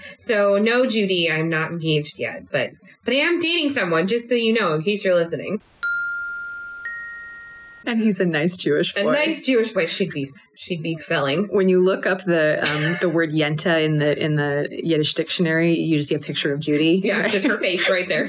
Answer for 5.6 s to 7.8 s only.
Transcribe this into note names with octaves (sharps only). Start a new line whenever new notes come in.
F6
A#6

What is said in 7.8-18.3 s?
And he's a nice Jewish boy. A nice Jewish boy. She'd be she'd be filling. when you look up the um, the word yenta in the in the Yiddish dictionary, you just see a picture of Judy. Yeah, just her face right there.